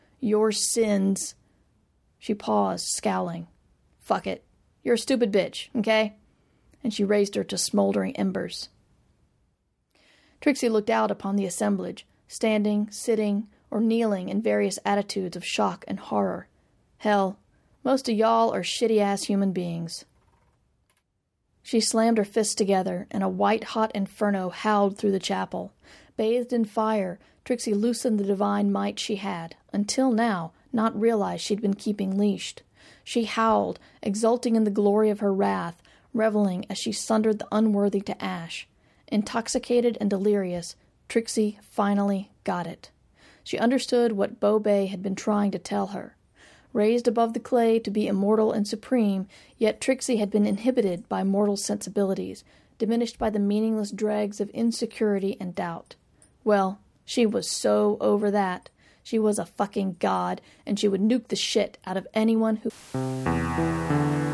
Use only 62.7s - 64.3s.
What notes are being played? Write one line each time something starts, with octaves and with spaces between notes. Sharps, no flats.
C3
E2
E3
D3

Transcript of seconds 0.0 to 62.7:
your sins. She paused, scowling. Fuck it. You're a stupid bitch, okay? And she razed her to smoldering embers. Trixie looked out upon the assemblage, standing, sitting, or kneeling in various attitudes of shock and horror. Hell, most of y'all are shitty ass human beings. She slammed her fists together, and a white hot inferno howled through the chapel. Bathed in fire, Trixie loosened the divine might she had, until now not realized she'd been keeping leashed. She howled, exulting in the glory of her wrath, reveling as she sundered the unworthy to ash. Intoxicated and delirious, Trixie finally got it. She understood what Bo Bay had been trying to tell her. Raised above the clay to be immortal and supreme, yet Trixie had been inhibited by mortal sensibilities, diminished by the meaningless dregs of insecurity and doubt. Well, she was so over that. She was a fucking god, and she would nuke the shit out of anyone who